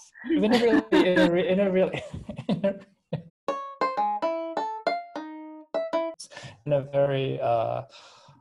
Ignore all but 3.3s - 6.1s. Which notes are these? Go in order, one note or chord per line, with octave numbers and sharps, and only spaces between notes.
C#5
C5
G#3
E4
A4
F5
D#4
E5
E4